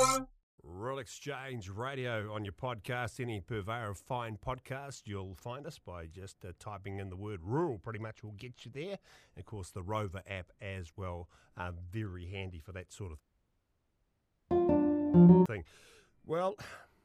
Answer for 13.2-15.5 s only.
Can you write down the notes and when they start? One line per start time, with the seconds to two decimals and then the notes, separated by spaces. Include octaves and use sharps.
14.51 F4
14.69 D4
15.14 F3
15.29 F#3